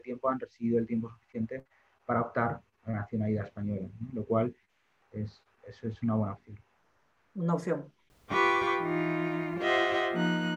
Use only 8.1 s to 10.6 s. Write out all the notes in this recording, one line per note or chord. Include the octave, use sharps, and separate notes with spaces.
F4 G4 B4 G5 C#6 D6
E3 D#4 F4
F4 G4 C5 D#5 E5 F#5
F3 A#3 D#4 F#6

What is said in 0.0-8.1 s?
tiempo han residido el tiempo suficiente para optar a la nacionalidad española, lo cual es, eso es una buena opción. Una opción,